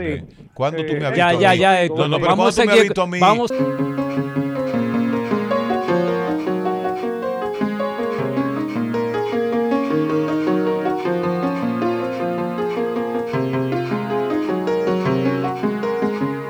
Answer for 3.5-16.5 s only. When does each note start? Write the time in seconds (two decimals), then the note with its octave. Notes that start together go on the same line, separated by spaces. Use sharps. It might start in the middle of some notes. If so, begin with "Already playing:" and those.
Already playing: C4 C5
3.59 C#3
3.79 C#3
3.98 C#4
4.17 C#3
4.36 C#3
4.55 C4
4.73 A#2
4.94 A#2
5.13 A#4
5.31 G#3
5.51 C#5
5.70 F#4
5.88 F3
6.08 A#4
6.27 D#4
6.46 F#3
6.65 F#4
6.84 F#4
7.03 A#3
7.22 C5
7.42 G#4
7.61 G#3
7.79 C#5
7.98 A#3
8.18 C3
8.37 C#4
8.56 D#4
8.75 A#2
8.94 A#4
9.14 G#4
9.32 A#3
9.52 A#3
9.71 C#4
9.90 D#3
10.10 D#3
10.28 D#4
10.47 F#3
10.67 A#4
10.85 F#4
11.05 F3
11.23 F3
11.43 C#4
11.62 A#2
11.82 F4
12.00 C4
12.20 F3
12.38 F3
12.58 G#4
12.77 A#3
12.96 A#3
13.14 A#3
13.33 C3
13.53 C3
13.72 F4
13.91 G#3
14.10 G#4
14.30 D#4
14.49 F#3
14.67 A#4
14.87 F#3
15.05 C3
15.25 C#4
15.44 F#4
15.63 G#3
15.83 A#4
16.02 G#3
16.21 C#3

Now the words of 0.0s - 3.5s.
de... ¿Cuándo tú Eh, me has Ya, visto ya, a mí? ya. No, no, pero vamos, ¿cuándo a tú seguir, a mí? vamos